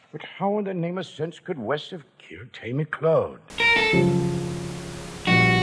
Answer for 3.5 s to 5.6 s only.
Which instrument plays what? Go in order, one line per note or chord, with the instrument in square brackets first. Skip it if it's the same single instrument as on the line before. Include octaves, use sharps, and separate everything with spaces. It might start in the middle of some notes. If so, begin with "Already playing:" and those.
[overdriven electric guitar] A#4
A4
[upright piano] F#2 C#3 F3
[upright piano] A#1 A#2 G3 B3 [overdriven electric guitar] F#4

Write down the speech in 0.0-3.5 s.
But how in the name of sense could Wes have killed Tay McLeod?